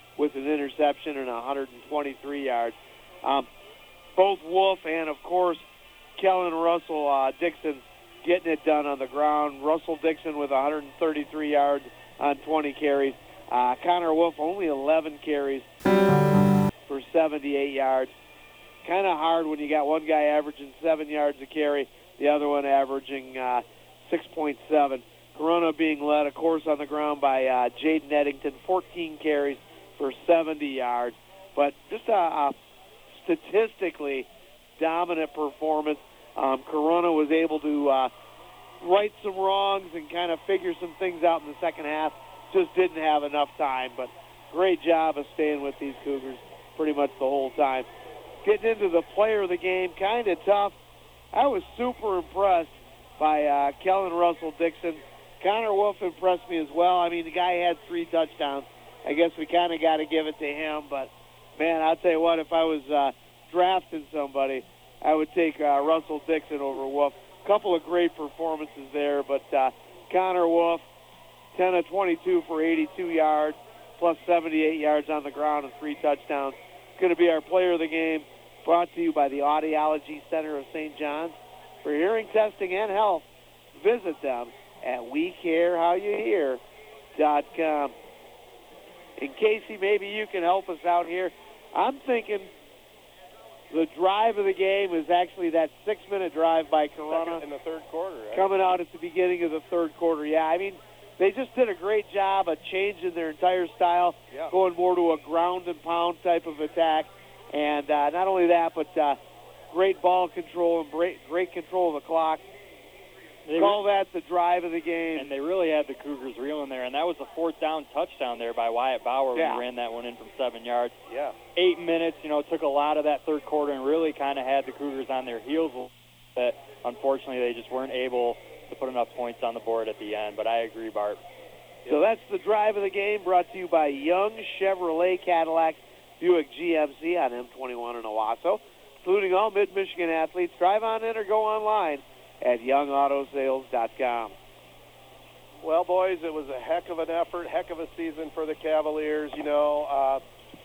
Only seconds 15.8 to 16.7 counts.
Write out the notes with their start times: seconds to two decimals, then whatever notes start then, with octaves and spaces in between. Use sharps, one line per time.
15.85 F#3 G3
16.09 D3
16.33 G2